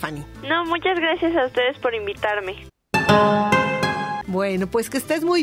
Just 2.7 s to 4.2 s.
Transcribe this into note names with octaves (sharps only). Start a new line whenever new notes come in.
A5
G#3
C5
G#5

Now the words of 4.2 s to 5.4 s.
Bueno, pues que estés muy